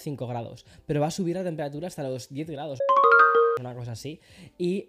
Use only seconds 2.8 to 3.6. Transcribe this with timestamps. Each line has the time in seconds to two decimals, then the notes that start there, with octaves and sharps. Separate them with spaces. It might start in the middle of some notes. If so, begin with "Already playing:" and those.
Already playing: C#5
2.89 C6
2.97 C#6
3.04 A#4 D#6
3.12 F6
3.19 D#6 G6
3.35 A#4